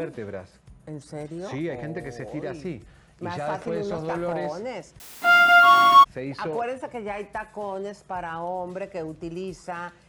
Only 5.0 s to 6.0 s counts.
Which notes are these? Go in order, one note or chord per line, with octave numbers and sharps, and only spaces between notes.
F5
C#6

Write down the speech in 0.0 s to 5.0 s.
vértebras. ¿En serio? Sí, hay gente que se estira así. Y Más ya fácil después de esos unos dolores tacones.